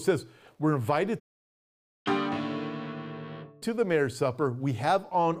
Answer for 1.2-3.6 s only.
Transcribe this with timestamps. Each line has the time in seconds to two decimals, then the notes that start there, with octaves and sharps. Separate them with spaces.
2.07 D3 G3 A#3 D4 G4 G5 C6 D#6
2.32 D#2 A2 D#3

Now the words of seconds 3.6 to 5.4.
to the marriage supper. We have on